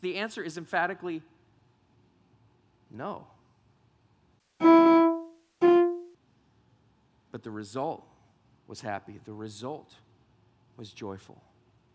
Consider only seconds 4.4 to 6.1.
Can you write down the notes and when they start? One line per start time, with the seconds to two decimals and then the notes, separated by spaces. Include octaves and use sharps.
4.62 E4
5.62 F4